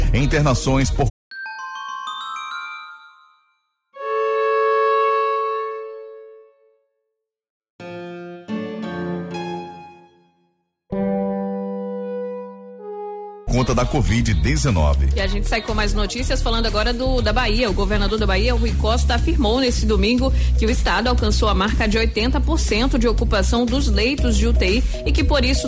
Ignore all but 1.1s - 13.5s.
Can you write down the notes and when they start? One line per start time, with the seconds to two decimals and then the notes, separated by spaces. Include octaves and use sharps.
1.31 G6
1.46 A5
1.59 C6
1.75 C#6
1.89 C6
2.07 D#6
2.21 E6
2.36 D7
2.51 F6
3.97 A4 C#5
7.80 F3
8.48 F#3 A3 D4 D5
8.82 F2 D3 F3 C#5 G5
9.31 F3 G#5
10.92 G3 B4
12.79 G#4